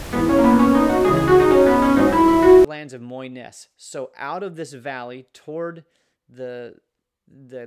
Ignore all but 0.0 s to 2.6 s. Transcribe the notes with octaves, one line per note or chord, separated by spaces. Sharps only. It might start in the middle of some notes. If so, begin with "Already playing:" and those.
G#2 E3 B3
C#4
A#3
B3
C#4
D#4
F#4
C#2 C#3 E3 G#4
G#4
F#4
D#4
C#4
B3
C#4
G#2 F#3 D#4
E4
E4
F#4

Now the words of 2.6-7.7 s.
lands of Moyness. So out of this valley toward the the